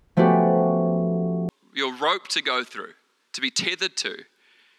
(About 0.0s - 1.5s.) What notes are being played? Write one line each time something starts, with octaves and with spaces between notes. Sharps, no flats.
F3 A3 B3 C#4 F#4 G4